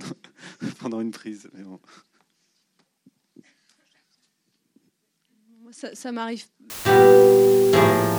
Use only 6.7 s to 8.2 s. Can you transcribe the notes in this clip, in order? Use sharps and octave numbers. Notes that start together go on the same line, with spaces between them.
A#2 G3 B3 G4
A2 F3 A#3 G#4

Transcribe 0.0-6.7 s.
pendant, une prise. Ça, m'arrive,